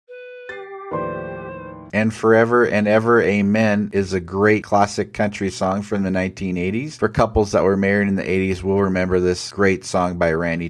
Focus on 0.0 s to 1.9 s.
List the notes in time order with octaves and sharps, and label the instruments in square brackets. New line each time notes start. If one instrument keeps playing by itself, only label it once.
[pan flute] B4
[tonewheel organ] G4 [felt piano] A6 C7
[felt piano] D#2 A2 F3 [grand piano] B4 D5 C6 [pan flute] C5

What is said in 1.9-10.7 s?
And Forever and Ever Amen is a great classic country song from the 1980s. For couples that were married in the 80s will remember this great song by Randy